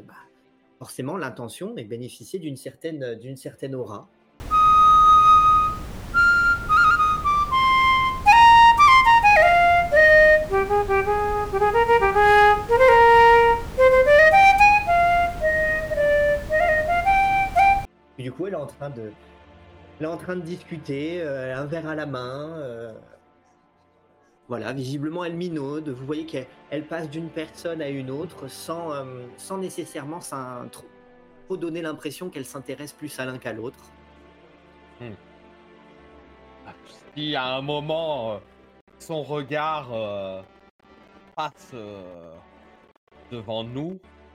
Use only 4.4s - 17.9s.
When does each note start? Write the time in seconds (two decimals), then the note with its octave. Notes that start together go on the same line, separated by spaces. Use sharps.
4.51 D#6
6.15 F6
6.69 D#6
6.77 F6
6.84 D#6
6.91 F6
6.98 D#6
7.24 D6
7.51 C6
8.26 G#5
8.32 A#5
8.78 D6
8.88 C6
9.05 A#5
9.23 G#5
9.36 D#5
9.42 F5
9.92 D5
9.97 D#5
10.50 G4
10.69 G#4
10.87 G4
11.06 G#4
11.52 G4
11.60 G#4
11.73 A#4
11.87 A#4
12.01 G4
12.14 G#4
12.69 A#4
12.79 C5
12.88 A#4
13.78 C5
13.92 C5
14.06 D5
14.19 D#5
14.32 G5
14.59 G#5
14.87 F5
15.41 D#5
15.90 D#5
15.96 D5
16.50 D#5
16.60 F5
16.68 D#5
16.87 F5
17.05 G5
17.56 F5
17.59 G5